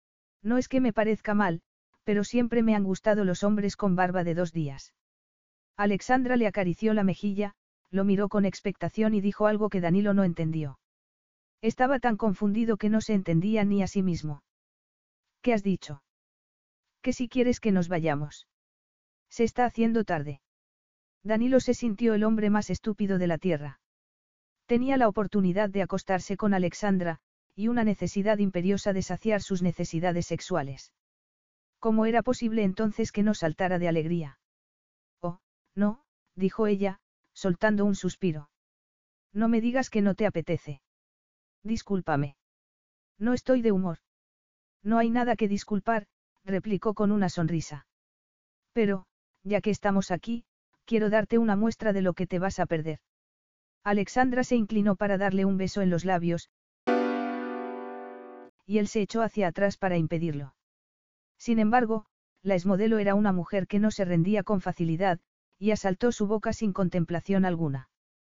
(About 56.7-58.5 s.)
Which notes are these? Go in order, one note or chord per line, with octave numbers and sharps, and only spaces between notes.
B3 D4 F#4 G4 B4 F5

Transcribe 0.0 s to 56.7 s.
No es que me parezca mal, pero siempre me han gustado los hombres con barba de dos días. Alexandra le acarició la mejilla, lo miró con expectación y dijo algo que Danilo no entendió. Estaba tan confundido que no se entendía ni a sí mismo. ¿Qué has dicho? Que si quieres que nos vayamos. Se está haciendo tarde. Danilo se sintió el hombre más estúpido de la tierra. Tenía la oportunidad de acostarse con Alexandra, y una necesidad imperiosa de saciar sus necesidades sexuales. ¿Cómo era posible entonces que no saltara de alegría? Oh, no, dijo ella, soltando un suspiro. No me digas que no te apetece. Discúlpame. No estoy de humor. No hay nada que disculpar, replicó con una sonrisa. Pero, ya que estamos aquí, quiero darte una muestra de lo que te vas a perder. Alexandra se inclinó para darle un beso en los labios,